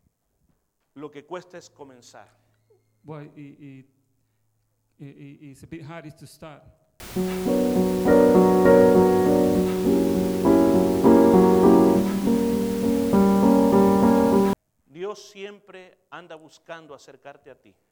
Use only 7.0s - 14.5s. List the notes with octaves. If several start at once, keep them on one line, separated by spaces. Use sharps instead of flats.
F#3
B3 D4 A#4 C#5
F#3
B3 D4 A#4 C#5
F#3
B3 D4 A#4 C#5
F#3
B3 D4 A#4 C#5
F#3
A#3 C#4 E4 G4
F#3
A#3 C#4 E4 G4
F#3
A#3 C#4 E4 G4
F#3
A#3 C#4 E4 G4
G3
A#3 C#4
G3
A#3 C#4
G3
A#3 C#4
G3
A#3 C#4
G3